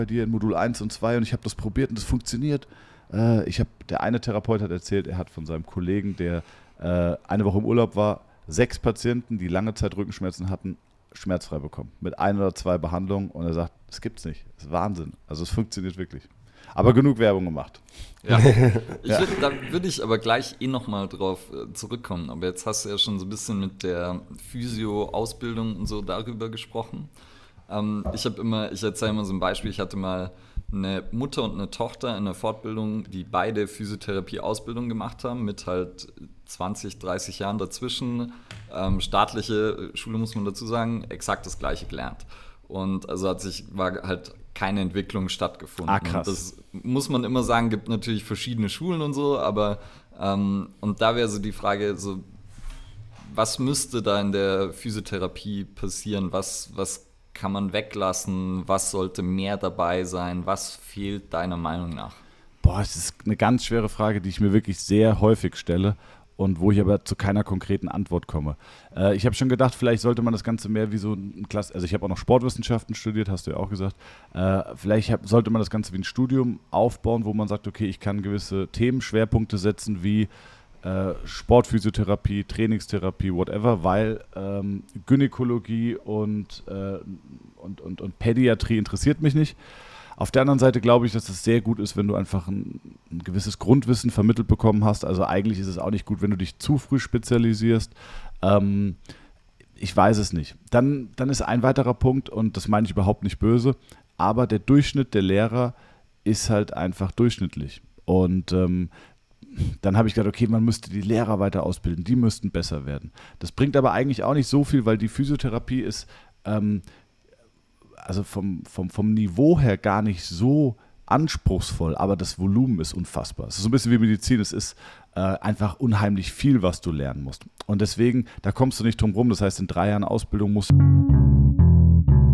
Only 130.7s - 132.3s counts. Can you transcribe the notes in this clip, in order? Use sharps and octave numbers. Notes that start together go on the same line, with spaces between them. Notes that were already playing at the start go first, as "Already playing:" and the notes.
Already playing: F#2 C#3
C#4
C#2 B2
E2 B2
C#2 B2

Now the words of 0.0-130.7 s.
dir in Modul 1 und 2 und ich habe das probiert und das funktioniert. Äh, ich habe, der eine Therapeut hat erzählt, er hat von seinem Kollegen, der äh, eine Woche im Urlaub war, sechs Patienten, die lange Zeit Rückenschmerzen hatten, schmerzfrei bekommen. Mit ein oder zwei Behandlungen und er sagt, das gibt's nicht. Das ist Wahnsinn. Also es funktioniert wirklich. Aber genug Werbung gemacht. Ja. ja. Würd, da würde ich aber gleich eh nochmal drauf äh, zurückkommen. Aber jetzt hast du ja schon so ein bisschen mit der Physio-Ausbildung und so darüber gesprochen. Ähm, ich habe immer, ich erzähle immer so ein Beispiel, ich hatte mal eine Mutter und eine Tochter in der Fortbildung, die beide Physiotherapie-Ausbildung gemacht haben, mit halt 20, 30 Jahren dazwischen. Ähm, staatliche Schule muss man dazu sagen, exakt das gleiche gelernt. Und also hat sich, war halt keine Entwicklung stattgefunden. Ah, krass. Und das muss man immer sagen, gibt natürlich verschiedene Schulen und so, aber ähm, und da wäre so die Frage, so was müsste da in der Physiotherapie passieren? Was, was kann man weglassen? Was sollte mehr dabei sein? Was fehlt deiner Meinung nach? Boah, das ist eine ganz schwere Frage, die ich mir wirklich sehr häufig stelle und wo ich aber zu keiner konkreten Antwort komme. Äh, ich habe schon gedacht, vielleicht sollte man das Ganze mehr wie so ein Klasse, also ich habe auch noch Sportwissenschaften studiert, hast du ja auch gesagt. Äh, vielleicht hab, sollte man das Ganze wie ein Studium aufbauen, wo man sagt, okay, ich kann gewisse Themenschwerpunkte setzen wie äh, Sportphysiotherapie, Trainingstherapie, whatever, weil ähm, Gynäkologie und, äh, und, und, und Pädiatrie interessiert mich nicht. Auf der anderen Seite glaube ich, dass es sehr gut ist, wenn du einfach ein, ein, gewisses Grundwissen vermittelt bekommen hast. Also eigentlich ist es auch nicht gut, wenn du dich zu früh spezialisierst. Ähm, ich weiß es nicht. Dann, dann ist ein weiterer Punkt, und das meine ich überhaupt nicht böse, aber der Durchschnitt der Lehrer ist halt einfach durchschnittlich. Und ähm, dann habe ich gedacht, okay, man müsste die Lehrer weiter ausbilden, die müssten besser werden. Das bringt aber eigentlich auch nicht so viel, weil die Physiotherapie ist ähm, also vom, vom, vom Niveau her gar nicht so anspruchsvoll, aber das Volumen ist unfassbar. Es ist so ein bisschen wie Medizin, es ist äh, einfach unheimlich viel, was du lernen musst. Und deswegen, da kommst du nicht drum rum. Das heißt, in drei Jahren Ausbildung musst